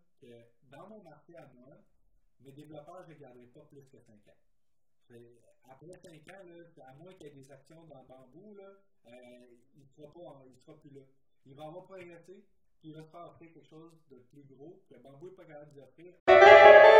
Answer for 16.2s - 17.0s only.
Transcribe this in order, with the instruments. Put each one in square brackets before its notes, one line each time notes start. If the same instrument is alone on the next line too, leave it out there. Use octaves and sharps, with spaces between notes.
[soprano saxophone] F#4 [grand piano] D5 E5
[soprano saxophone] G4
[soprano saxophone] G#4 [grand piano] D5 E5
[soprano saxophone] G#4 [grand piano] C#5 D#5
[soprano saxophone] A4